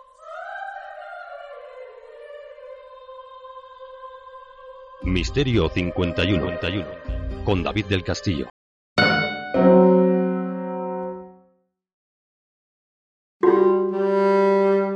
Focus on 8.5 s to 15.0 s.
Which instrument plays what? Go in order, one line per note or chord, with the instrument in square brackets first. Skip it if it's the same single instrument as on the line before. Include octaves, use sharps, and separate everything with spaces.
[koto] F#5
[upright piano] F#3 C4
[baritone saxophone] G3 [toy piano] F#4
[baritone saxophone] G3